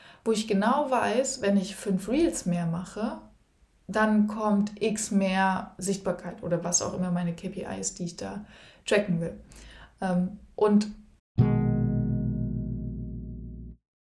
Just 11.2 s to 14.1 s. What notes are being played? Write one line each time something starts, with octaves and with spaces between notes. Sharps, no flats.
A#1 B2 D#3 G#3